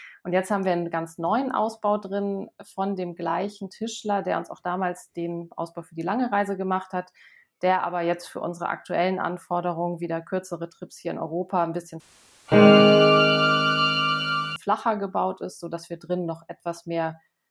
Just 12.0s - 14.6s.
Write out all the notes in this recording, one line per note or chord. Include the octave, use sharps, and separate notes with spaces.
D#3 G#3 C4 D6 F6 F#6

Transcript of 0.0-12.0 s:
Und jetzt haben wir einen ganz neuen Ausbau drin von dem gleichen Tischler, der uns auch damals den Ausbau für die lange Reise gemacht hat, der aber jetzt für unsere aktuellen Anforderungen wieder kürzere Trips hier in Europa ein bisschen